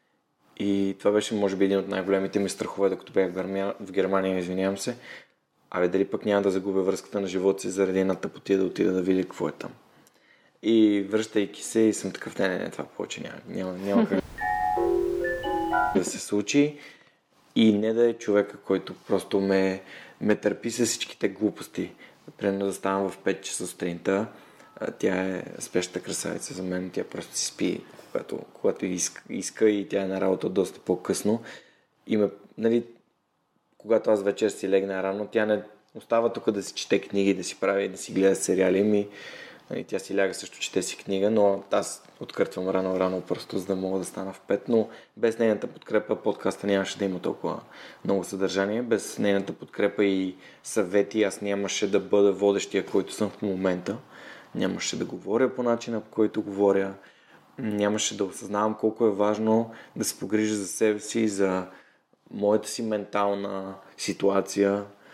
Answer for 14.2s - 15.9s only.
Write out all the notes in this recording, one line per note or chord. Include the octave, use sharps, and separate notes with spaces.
F#5 G#5 A6 A#6
F#5 G#5
F4 G4 A#4 C#5
C5 A6
E4 F#4 C#5 G#5 F#7
F5 F#5 G#5 B5 F6 F#6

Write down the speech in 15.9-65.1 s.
да се случи. И не да е човека, който просто ме, ме търпи с всичките глупости. Примерно да ставам в 5 часа сутринта, тя е спящата красавица за мен, тя просто си спи, когато, когато иска, иска и тя е на работа доста по-късно. И ме, нали, когато аз вечер си легна рано, тя не остава тук да си чете книги, да си прави, да си гледа сериали ми. И тя си ляга също, чете си книга, но аз откъртвам рано-рано просто, за да мога да стана в 5, но без нейната подкрепа подкаста нямаше да има толкова много съдържание. Без нейната подкрепа и съвети аз нямаше да бъда водещия, който съм в момента. Нямаше да говоря по начина, по който говоря. Нямаше да осъзнавам колко е важно да се погрижа за себе си за моята си ментална ситуация.